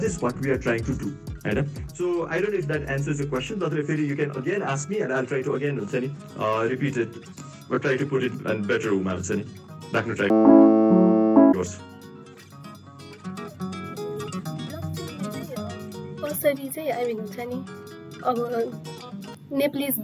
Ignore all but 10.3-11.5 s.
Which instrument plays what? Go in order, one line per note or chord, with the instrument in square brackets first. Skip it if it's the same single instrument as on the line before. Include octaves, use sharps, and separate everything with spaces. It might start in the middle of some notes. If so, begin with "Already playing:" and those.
Already playing: [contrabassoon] A2
[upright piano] C#4 E4
F#3
C#4 E4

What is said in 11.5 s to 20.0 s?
गर्छु कसरी चाहिँ आई मिन हुन्छ नि अब नेप्लिज